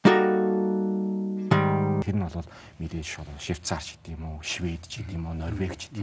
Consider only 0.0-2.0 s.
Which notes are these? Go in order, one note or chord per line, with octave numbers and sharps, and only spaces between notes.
G3 A#3 D#4 F#4 A4
G#2 D#3 G3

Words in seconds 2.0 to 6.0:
тэр нь бол мэдээж шууд Швейцар ч гэдэг юм уу, Швед ч гэдэг юм уу, Норвег ч гэдэг